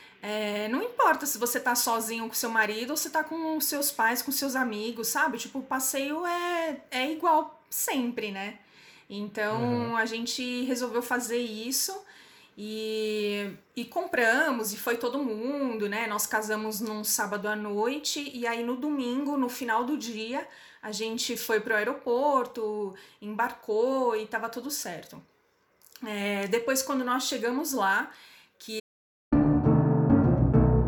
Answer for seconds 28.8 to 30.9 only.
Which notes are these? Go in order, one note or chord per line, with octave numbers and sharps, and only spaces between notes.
D#1 D2 D4
C3 D#3 A3
D2 G2 C#4
C#2 B2 E3 F3
B1 F#2
B1 B2 D#3 A3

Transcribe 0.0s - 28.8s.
é, não importa se você tá sozinho com seu marido ou se tá com seus pais, com seus amigos, sabe? Tipo, o passeio é, é igual sempre, né? Então a gente resolveu fazer isso e, e compramos, e foi todo mundo, né? Nós casamos num sábado à noite, e aí no domingo, no final do dia, a gente foi pro aeroporto, embarcou e tava tudo certo. É, depois, quando nós chegamos lá, que